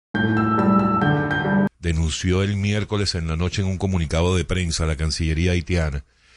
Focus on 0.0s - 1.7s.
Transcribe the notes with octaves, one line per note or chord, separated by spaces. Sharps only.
A2 G6
E6
G3 E6
E6
D3 G6
G6
G3